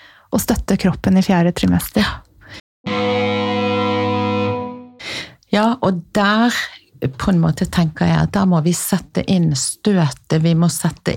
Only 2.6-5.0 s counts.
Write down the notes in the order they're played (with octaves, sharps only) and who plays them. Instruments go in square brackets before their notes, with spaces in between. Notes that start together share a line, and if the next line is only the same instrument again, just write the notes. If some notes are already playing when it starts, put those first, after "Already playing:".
[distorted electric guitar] G#2 [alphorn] B3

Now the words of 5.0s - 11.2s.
Ja, og der på en måte tenker jeg at der må vi sette inn støtet, vi må sette